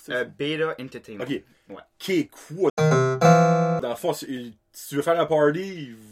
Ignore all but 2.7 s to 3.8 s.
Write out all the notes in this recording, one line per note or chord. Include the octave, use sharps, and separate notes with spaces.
D#3
C3
E3 F3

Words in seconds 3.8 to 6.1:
Dans le fond, si tu veux faire un party,